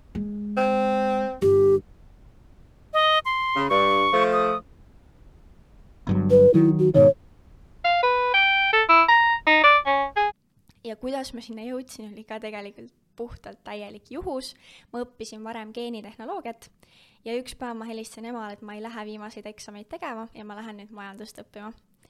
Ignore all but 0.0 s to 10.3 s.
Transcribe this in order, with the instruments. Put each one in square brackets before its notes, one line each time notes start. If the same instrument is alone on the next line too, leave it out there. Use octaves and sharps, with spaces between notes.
[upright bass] G#3
[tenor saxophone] C4
[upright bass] G1 [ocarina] G4
[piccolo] D#5
C6
[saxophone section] C#3
[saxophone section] G2 [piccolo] C#6
[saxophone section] F3 A3
[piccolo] D#6
[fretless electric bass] G1 G2 F#3
[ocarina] B4
[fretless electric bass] D#3 F#3 [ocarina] E4
[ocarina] F#4
[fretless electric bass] G#2 B2 D#3 [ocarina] C#5
[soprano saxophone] F5
B4
G5
A4
E4
A#5
D#4
D5
C#4
G#4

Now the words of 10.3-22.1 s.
ja kuidas ma sinna jõudsin, oli ka tegelikult puhtalt täielik juhus, ma õppisin varem geenitehnoloogiat ja üks päev ma helistasin emale, et ma ei lähe viimaseid eksameid tegema ja ma lähen nüüd majandust õppima.